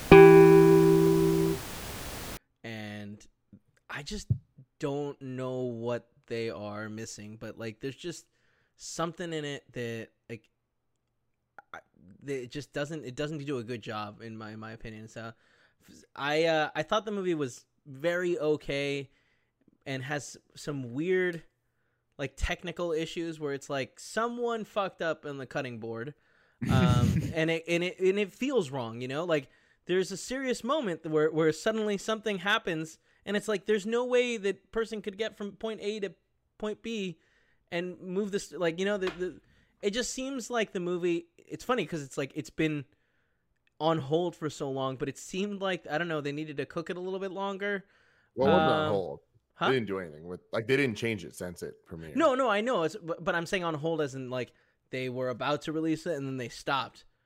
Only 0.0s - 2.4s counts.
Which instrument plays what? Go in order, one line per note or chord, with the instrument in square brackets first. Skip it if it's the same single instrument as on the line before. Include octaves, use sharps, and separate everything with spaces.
[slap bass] E3 [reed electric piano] G4